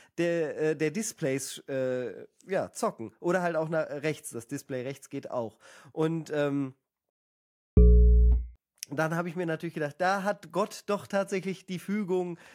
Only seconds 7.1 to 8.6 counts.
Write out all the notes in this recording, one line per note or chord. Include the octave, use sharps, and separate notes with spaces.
A#1